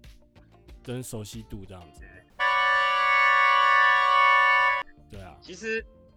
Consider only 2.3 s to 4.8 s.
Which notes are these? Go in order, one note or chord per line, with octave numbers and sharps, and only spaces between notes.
C#5 D5 F#5 B5 C#6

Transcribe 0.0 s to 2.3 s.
跟熟悉度这样子。